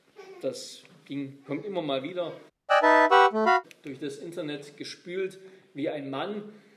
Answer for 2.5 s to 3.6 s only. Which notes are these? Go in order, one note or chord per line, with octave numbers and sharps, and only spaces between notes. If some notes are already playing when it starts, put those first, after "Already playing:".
D5 D#5 G5 G#5 E6 F#6
D#4 B4 E5 A5
G4 B4 F#5 C#6 E6
A3
F#4 F5 B5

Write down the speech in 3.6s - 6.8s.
durch das Internet gespült, wie ein Mann,